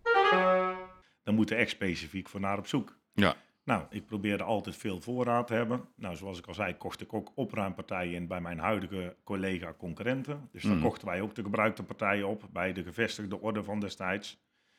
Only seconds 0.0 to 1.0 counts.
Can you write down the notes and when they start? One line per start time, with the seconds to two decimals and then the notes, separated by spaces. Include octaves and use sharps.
0.05 A#4
0.14 G4
0.22 G#4
0.31 F#3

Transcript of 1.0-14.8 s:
Dan moet er echt specifiek voor naar op zoek. Ja. Nou, ik probeerde altijd veel voorraad te hebben. Nou, zoals ik al zei, kocht ik ook opruimpartijen in bij mijn huidige collega-concurrenten. Dus dan Mm. kochten wij ook de gebruikte partijen op bij de gevestigde orde van destijds.